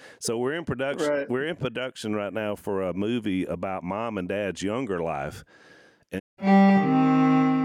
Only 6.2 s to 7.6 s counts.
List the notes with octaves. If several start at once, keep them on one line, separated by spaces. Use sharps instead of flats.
G3 G4
D#3 C4